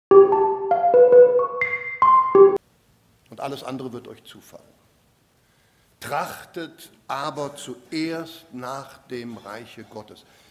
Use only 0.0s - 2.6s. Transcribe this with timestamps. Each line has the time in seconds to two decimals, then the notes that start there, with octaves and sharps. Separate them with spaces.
0.11 G4
0.32 A5
0.71 F5
0.94 B4
1.12 B4
1.39 C#6
1.61 C7
2.02 C6
2.35 G4